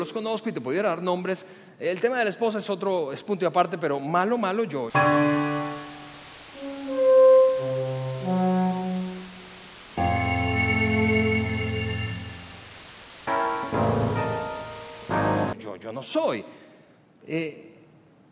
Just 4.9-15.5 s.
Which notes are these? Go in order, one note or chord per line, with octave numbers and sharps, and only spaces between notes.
D3 D4 G5 C#6 G#6 D#7
C#4
C5
C3
F#3
F2 A2 F3 A3 C#7
C#4 E4 A#4 G5 A5
A1 F2 A#2 C#3
A#4 D#5 A5
G#1 F3 F#3 D4 D#4 G#5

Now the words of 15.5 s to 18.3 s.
yo, yo no soy. Eh,